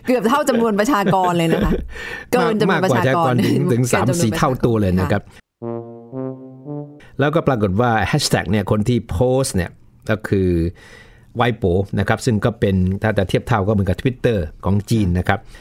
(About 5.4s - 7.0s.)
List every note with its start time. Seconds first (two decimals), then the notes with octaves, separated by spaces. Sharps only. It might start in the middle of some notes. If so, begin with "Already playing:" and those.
5.62 A#2
6.13 C3
6.66 D3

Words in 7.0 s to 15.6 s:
แล้วก็ปรากฏว่าแฮชแท็กเนี่ยคนที่โพสต์เนี่ยก็คือไวโป นะครับ ซึ่งก็เป็นถ้าจะเทียบเท่าก็เหมือนกับ Twitter ของจีนนะครับ